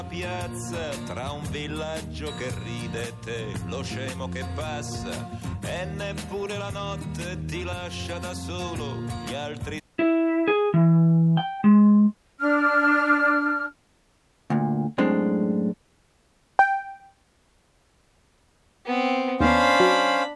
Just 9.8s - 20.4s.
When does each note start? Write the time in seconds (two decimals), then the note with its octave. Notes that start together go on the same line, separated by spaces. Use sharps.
9.99 E4
10.48 G#4
10.74 E3
11.37 G5
11.64 G#3
12.39 D4 F6
14.50 D2 A#2
14.98 F#2 A2 G#3 C4 D4
16.59 G5
18.86 B3 C4
19.40 D#2 B3 C#4 D4 C5 F5 B5
19.80 F#3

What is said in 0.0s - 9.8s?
piazza tra un villaggio che ride e te, lo scemo che passa. E neppure la notte ti lascia da solo, gli altri